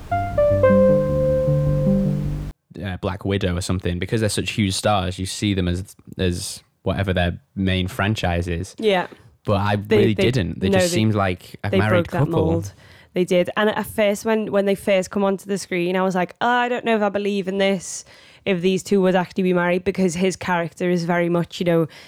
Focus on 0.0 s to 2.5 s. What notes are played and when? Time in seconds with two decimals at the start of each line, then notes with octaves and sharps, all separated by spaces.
0.11 G2 F5
0.31 A1
0.38 D5
0.50 G2
0.63 C5
0.69 G3
0.89 D3
1.08 D2
1.28 D2
1.47 D3
1.66 G1
1.86 G3
2.05 D3
2.24 G1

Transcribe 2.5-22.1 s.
uh, Black Widow or something because they're such huge stars. You see them as as whatever their main franchise is. yeah. But I They- really they- didn't. They no, just they- seemed like a married couple. mold. They did, and at first, when when they first come onto the screen, I was like, oh, I don't know if I believe in this. If these two would actually be married, because his character is very much, you know,